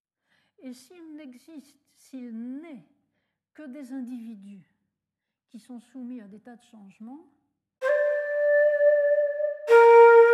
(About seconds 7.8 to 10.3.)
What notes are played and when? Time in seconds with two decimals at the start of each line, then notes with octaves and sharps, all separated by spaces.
7.81 C5
7.88 D5
9.68 A#4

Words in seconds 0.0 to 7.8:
Et s'il n'existe, s'il n'est que des individus qui sont soumis à des tas de changements,